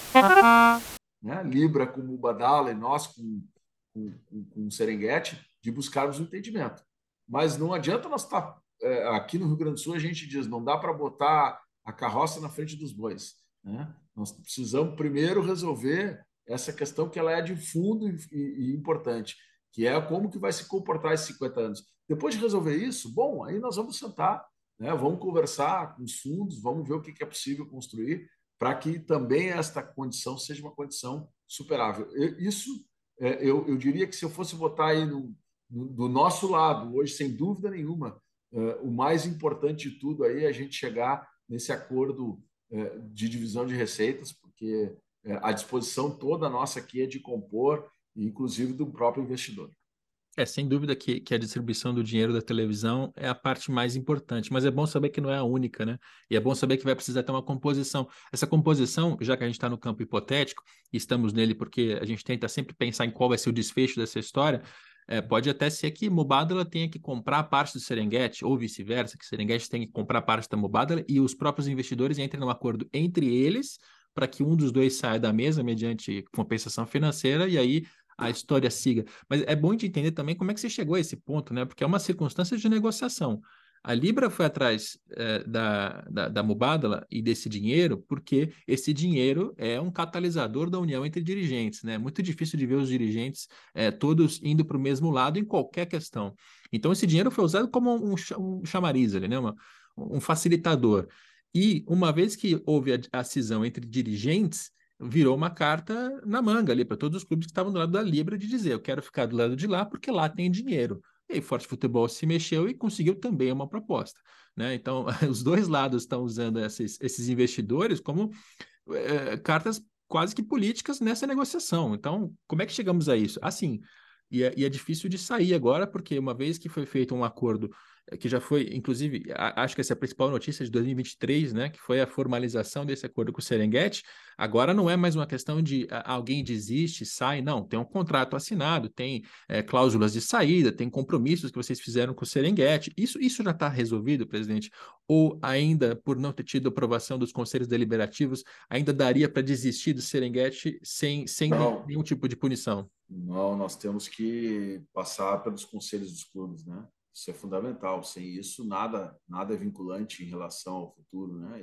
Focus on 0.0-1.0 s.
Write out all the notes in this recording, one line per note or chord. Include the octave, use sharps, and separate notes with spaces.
C4
G3
F#4
G4
A#3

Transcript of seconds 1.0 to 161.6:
né? Libra com o Badala e nós com, com, com, com o Serengeti, de buscarmos um entendimento. Mas não adianta nós estar é, aqui no Rio Grande do Sul a gente diz não dá para botar a carroça na frente dos bois. Né? Nós precisamos primeiro resolver essa questão que ela é de fundo e, e, e importante, que é como que vai se comportar esses 50 anos. Depois de resolver isso, bom, aí nós vamos sentar, né? vamos conversar com os fundos, vamos ver o que é possível construir para que também esta condição seja uma condição superável. Isso, é, eu, eu diria que se eu fosse votar aí no, no, do nosso lado, hoje, sem dúvida nenhuma, é, o mais importante de tudo aí é a gente chegar nesse acordo é, de divisão de receitas, porque a disposição toda nossa aqui é de compor, inclusive do próprio investidor. É, sem dúvida que, que a distribuição do dinheiro da televisão é a parte mais importante, mas é bom saber que não é a única, né? E é bom saber que vai precisar ter uma composição. Essa composição, já que a gente está no campo hipotético, e estamos nele porque a gente tenta sempre pensar em qual vai ser o desfecho dessa história, é, pode até ser que Mubadala tenha que comprar parte do Serengeti, ou vice-versa, que Serengeti tenha que comprar parte da Mubadala e os próprios investidores entrem num acordo entre eles para que um dos dois saia da mesa mediante compensação financeira e aí a história siga. Mas é bom de entender também como é que você chegou a esse ponto, né? Porque é uma circunstância de negociação. A Libra foi atrás é, da, da, da Mubadala e desse dinheiro porque esse dinheiro é um catalisador da união entre dirigentes, né? É muito difícil de ver os dirigentes é, todos indo para o mesmo lado em qualquer questão. Então, esse dinheiro foi usado como um, um chamariz ali, né? Uma, um facilitador. E uma vez que houve a, a cisão entre dirigentes, virou uma carta na manga ali para todos os clubes que estavam do lado da Libra de dizer: eu quero ficar do lado de lá porque lá tem dinheiro. E aí, Forte Futebol se mexeu e conseguiu também uma proposta. Né? Então, os dois lados estão usando esses, esses investidores como é, cartas quase que políticas nessa negociação. Então, como é que chegamos a isso? Assim, e é, e é difícil de sair agora, porque uma vez que foi feito um acordo que já foi, inclusive, acho que essa é a principal notícia de 2023, né, que foi a formalização desse acordo com o Serengeti. Agora não é mais uma questão de alguém desiste, sai, não, tem um contrato assinado, tem é, cláusulas de saída, tem compromissos que vocês fizeram com o Serengeti. Isso, isso já está resolvido, presidente? Ou ainda, por não ter tido aprovação dos conselhos deliberativos, ainda daria para desistir do Serengeti sem, sem nenhum tipo de punição? Não, nós temos que passar pelos conselhos dos clubes, né? Isso é fundamental. Sem isso, nada, nada é vinculante em relação ao futuro, né?